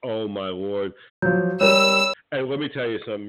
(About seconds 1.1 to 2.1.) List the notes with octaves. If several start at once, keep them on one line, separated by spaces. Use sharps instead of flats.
F3 F#3 G6
G3 A#4 C#5 E6